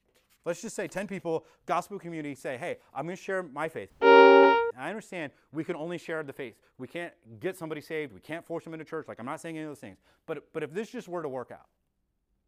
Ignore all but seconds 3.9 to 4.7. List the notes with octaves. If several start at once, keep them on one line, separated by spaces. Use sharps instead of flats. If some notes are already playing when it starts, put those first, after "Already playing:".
C#4 G4 A#4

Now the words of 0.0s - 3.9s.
Let's just say 10 people, gospel community, say, hey, I'm going to share my faith.